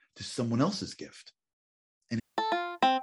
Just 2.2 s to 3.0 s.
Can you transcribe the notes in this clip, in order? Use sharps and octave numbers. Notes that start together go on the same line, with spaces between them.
A4
F4
C4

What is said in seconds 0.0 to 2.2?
to someone else's gift and